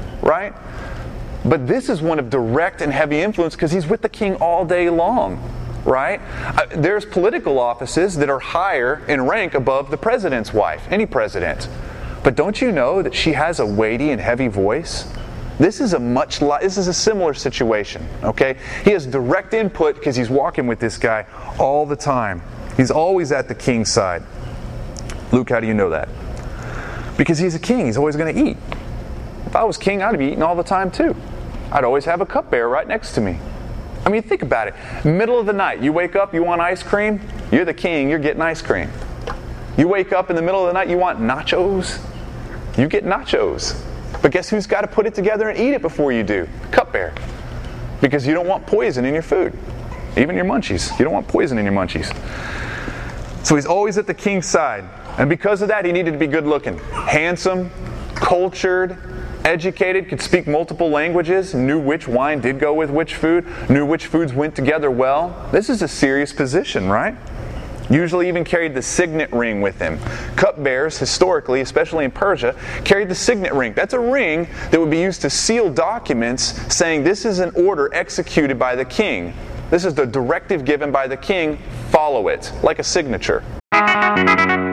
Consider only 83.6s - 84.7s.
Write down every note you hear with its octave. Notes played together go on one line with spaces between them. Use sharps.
G#3 E4 G#4
F#4
G#3
F#4
F#2 F#4
E4 G#4
F#2 E4
F#4